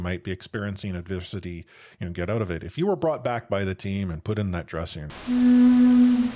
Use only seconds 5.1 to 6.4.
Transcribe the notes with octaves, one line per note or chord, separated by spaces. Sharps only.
B3
A#3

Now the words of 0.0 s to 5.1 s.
might be experiencing adversity, you know, get out of it. If you were brought back by the team and put in that dressing room,